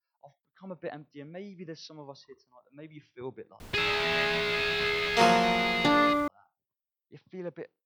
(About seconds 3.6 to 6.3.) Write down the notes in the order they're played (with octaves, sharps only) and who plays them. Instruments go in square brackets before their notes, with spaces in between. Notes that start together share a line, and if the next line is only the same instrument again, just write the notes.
[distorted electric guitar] G#4 E5
[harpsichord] F3 F#3 A#3
[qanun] D4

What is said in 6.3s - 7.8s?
that. You feel a bit